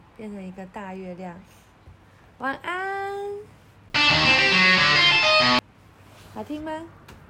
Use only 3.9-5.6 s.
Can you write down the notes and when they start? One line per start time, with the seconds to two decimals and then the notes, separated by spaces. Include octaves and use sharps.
3.96 D4
4.10 D#2
4.25 C4
4.39 G4
4.52 F#3
4.78 D3
4.96 F4
5.12 A5
5.24 D#5
5.41 B2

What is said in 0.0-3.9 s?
变成一个大月亮。晚安，